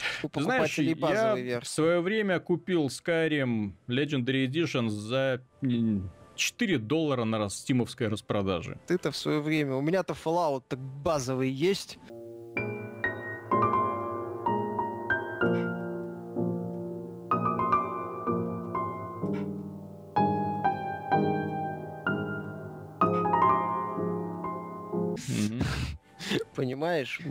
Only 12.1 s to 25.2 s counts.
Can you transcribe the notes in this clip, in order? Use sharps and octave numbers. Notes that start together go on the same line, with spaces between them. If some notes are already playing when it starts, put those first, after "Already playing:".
Already playing: A#2
A#2 G#3 D7
A#6
A#2 G#3 C6
D6
C6
A#2 G#3 A#5
A#5
G6
A#2 F3 A#3 F6
A#2 F3 A#3
A#2 F3 A#3 D#6
D6
C6
D6
A#2 F3 A#3 D6
C6
G2 D#3 G#3
G2 D#3 G#3 G#5
G5
G2 D#3 G#3 G5
G2 D#3 G#3 F6
G#2 F3 G#3 D#6
G#5
A#5
C6
D6
G#2 F3 G#3
C6
F3 G#3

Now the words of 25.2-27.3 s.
Mm-hmm. Понимаешь?